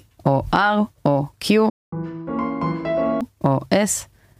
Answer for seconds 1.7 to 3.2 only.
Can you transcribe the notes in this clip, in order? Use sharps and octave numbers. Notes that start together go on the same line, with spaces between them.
E3
A#3 C#4
C6
E3 C6
E5
A#3 C#4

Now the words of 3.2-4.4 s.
או S,